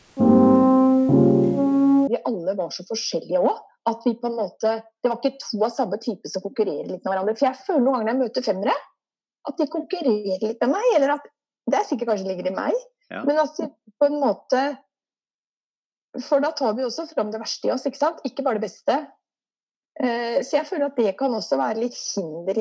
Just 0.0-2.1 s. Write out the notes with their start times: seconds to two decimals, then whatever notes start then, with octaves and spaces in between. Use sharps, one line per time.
0.19 G#2 G3 A#3 C4
1.09 C#3 G3 A#3 F4
1.54 C#4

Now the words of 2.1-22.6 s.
vi alle var så forskjellige òg? at vi på en måte Det var ikke to av samme type som konkurrerer litt med hverandre. For jeg føler noen ganger når jeg møter femmere, at de konkurrerer litt med meg. Eller at Det er sikkert kanskje ligger i meg, ja. men at de på en måte For da tar vi også fram det verste i oss, ikke sant? Ikke bare det beste. Eh, så jeg føler at det kan også være litt hinder